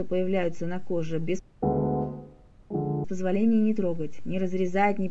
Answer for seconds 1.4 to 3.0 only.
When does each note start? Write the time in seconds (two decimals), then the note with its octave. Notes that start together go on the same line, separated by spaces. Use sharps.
1.62 D2 D3 G#3 B3
2.70 D3 F3 G#3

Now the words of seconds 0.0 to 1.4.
появляются на коже, без